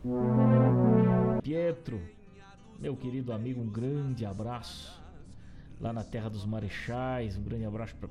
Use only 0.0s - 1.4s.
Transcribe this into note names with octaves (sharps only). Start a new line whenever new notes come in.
B2
A3
C4
B2
F#3
A3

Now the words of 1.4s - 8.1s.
Pietro, meu querido amigo, um grande abraço. Lá na Terra dos Marechais, um grande abraço